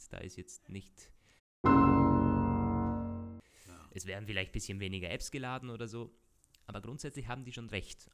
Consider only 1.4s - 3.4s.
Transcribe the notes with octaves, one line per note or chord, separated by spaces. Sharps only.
F#1 C2 C#4 C6 E6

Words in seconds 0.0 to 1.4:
Da ist jetzt nicht,